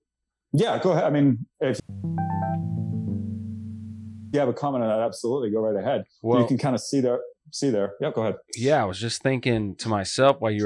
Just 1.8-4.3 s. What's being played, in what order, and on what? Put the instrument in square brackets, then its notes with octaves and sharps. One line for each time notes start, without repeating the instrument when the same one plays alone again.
[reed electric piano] G2
E3
G2 G5
G2 A5
E5 G5
E3
A2
A2
A3
G2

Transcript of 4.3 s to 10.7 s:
you have a comment on that, absolutely go right ahead. Well, you can kind of see there, see there. Yep, go ahead. Yeah, I was just thinking to myself while you